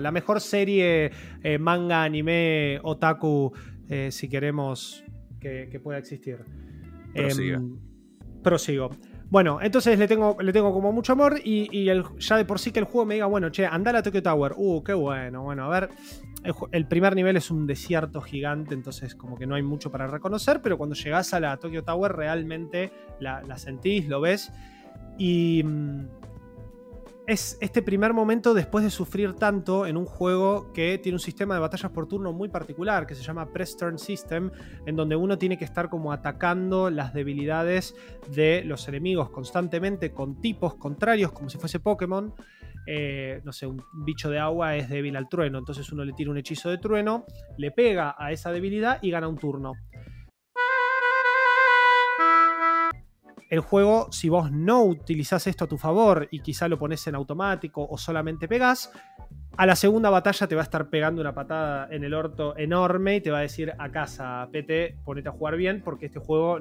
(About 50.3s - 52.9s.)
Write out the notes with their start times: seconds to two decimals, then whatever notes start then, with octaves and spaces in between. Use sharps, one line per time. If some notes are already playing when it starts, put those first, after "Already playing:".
50.57 B4
50.68 C5
50.78 B4
50.89 C5
51.01 B4
51.12 C5
51.23 B4
51.34 C5
51.46 B4
51.57 C5
51.67 B4
52.19 E4
52.60 E4